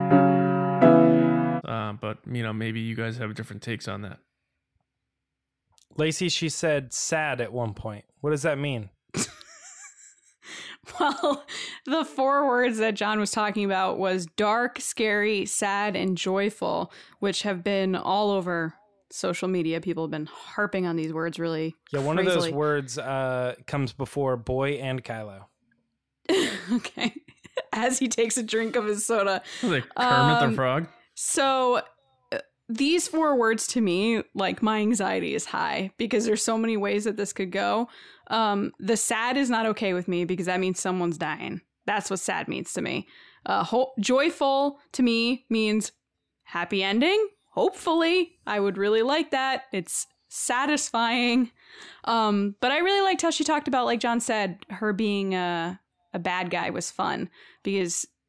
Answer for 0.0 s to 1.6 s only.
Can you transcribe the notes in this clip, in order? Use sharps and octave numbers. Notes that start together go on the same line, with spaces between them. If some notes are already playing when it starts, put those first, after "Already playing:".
Already playing: C#3 F#3
C#3 F#3 C#4
C#3 E3 B3 E5